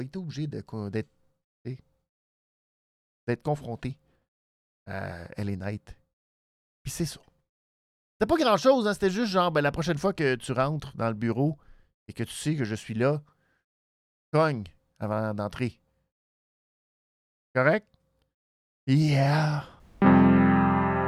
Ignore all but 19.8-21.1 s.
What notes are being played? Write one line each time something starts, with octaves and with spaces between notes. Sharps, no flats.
F2 C3 G3